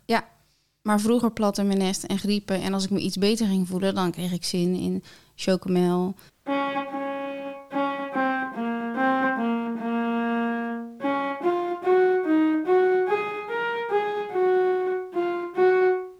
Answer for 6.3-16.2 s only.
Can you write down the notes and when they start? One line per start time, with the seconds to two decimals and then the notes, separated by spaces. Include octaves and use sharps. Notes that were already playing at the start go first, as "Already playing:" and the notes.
6.48 C#4
6.90 C#4
7.72 C#4
8.14 C4
8.54 A#3
8.96 C4
9.38 A#3
9.78 A#3
11.02 C#4
11.43 F4
11.84 F#4
12.25 D#4
12.66 F#4
13.08 G#4
13.49 A#4
13.91 G#4
14.32 F#4
15.14 F4
15.55 F#4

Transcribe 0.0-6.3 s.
Ja. Maar vroeger platte mijn nest en griepen. En als ik me iets beter ging voelen, dan kreeg ik zin in chocomel.